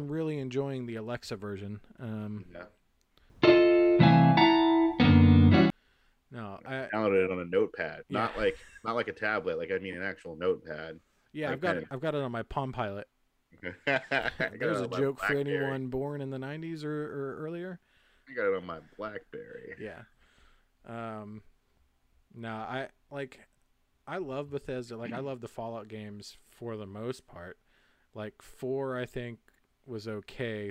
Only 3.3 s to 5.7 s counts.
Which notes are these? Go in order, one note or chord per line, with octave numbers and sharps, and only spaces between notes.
F4 A4 D#5
C2 E3 A3 C4 F5 G#5
E4 F#5 A5 A#5
F#2 D3 A#3 B3
E3 G3 C#4 F#4